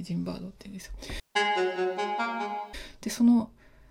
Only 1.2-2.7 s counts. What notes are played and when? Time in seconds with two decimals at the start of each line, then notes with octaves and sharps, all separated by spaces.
1.36 G#3
1.56 F#3
1.77 F#3
1.98 G#3
2.19 A#3
2.40 G#3